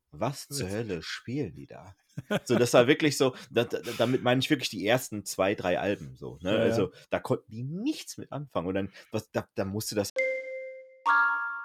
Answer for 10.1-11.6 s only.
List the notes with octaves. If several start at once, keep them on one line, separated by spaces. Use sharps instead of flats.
C5 C7
A#5 C#6 D6 F6 G#6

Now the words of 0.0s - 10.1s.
was zur Hölle spielen die da? So, das war wirklich so, da, damit meine ich wirklich die ersten zwei, drei Alben so, ne? Ja, also da konnten die nichts mit anfangen und dann, was, da, da musste das